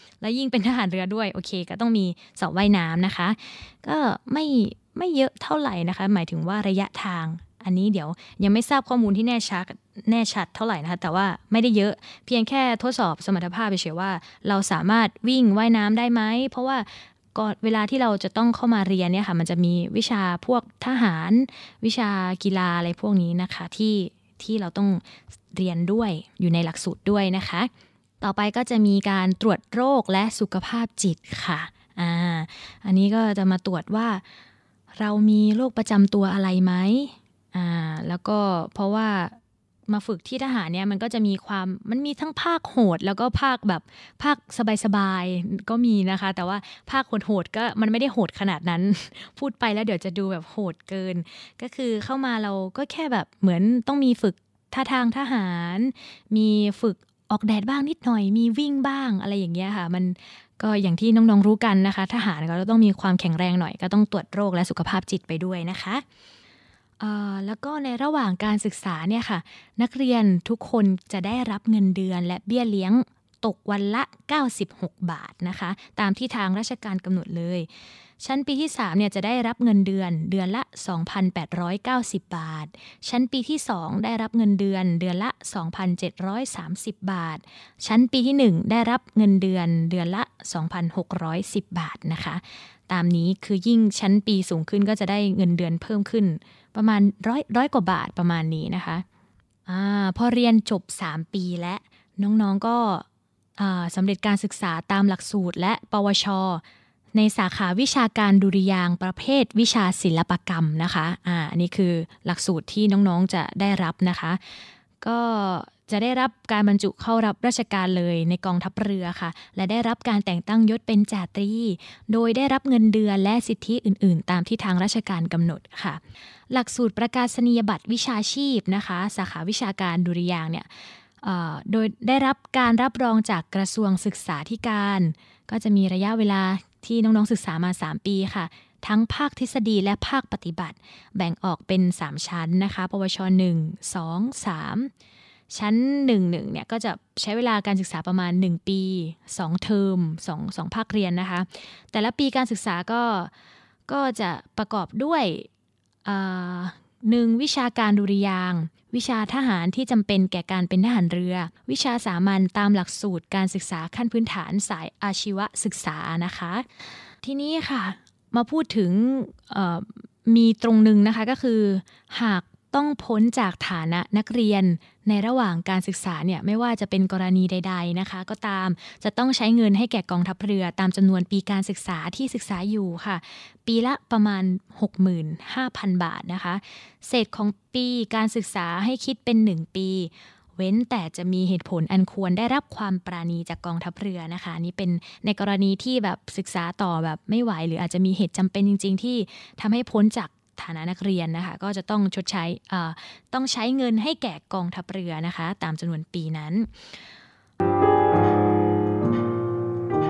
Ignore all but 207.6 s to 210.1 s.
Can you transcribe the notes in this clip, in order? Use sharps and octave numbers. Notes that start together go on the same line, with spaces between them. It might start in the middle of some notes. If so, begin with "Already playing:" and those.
Already playing: G2 F3 G4
G#4
G#2 F3
A#2 F3
D#3 G4